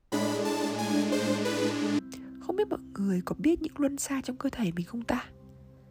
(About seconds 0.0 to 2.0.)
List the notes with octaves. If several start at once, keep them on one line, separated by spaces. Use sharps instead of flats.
A2 G#3 D4 B5
A5
G#5
C5
B4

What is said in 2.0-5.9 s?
không biết mọi người có biết những luân xa trong cơ thể mình không ta?